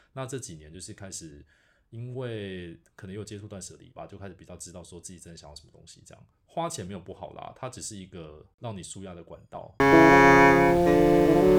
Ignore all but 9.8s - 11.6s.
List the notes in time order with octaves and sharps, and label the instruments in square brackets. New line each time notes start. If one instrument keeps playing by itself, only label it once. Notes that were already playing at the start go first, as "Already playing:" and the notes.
Already playing: [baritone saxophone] C#3
[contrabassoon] E3
F3
[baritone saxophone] D3
[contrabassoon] E3
F3
F#3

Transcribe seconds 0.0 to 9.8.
那这几年就是开始，因为可能又接触断舍离吧，就开始比较知道说自己真的想要什么东西。这样花钱没有不好啦，它只是一个让你舒压的管道。